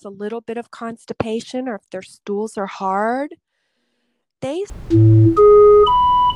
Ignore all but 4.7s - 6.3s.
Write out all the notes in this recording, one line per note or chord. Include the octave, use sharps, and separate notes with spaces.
A2
G#4
B5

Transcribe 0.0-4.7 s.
a little bit of constipation or if their stools are hard they